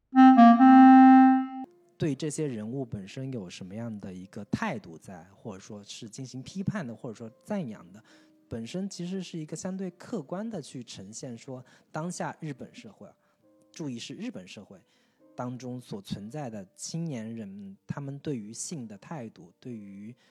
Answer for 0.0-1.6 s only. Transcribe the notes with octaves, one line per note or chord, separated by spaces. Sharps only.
C4
A#3
C4